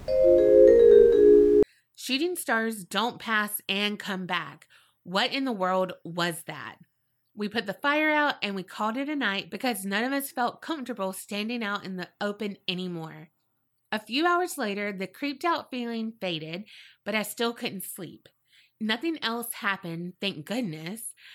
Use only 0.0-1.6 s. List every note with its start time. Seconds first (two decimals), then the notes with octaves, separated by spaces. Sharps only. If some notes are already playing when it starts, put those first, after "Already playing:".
0.08 C5 D#5
0.24 D4 F4
0.38 G#4 C5
0.67 A#3 A#4
0.79 G#4
0.91 G4 A#4
1.12 D4 F4 G#4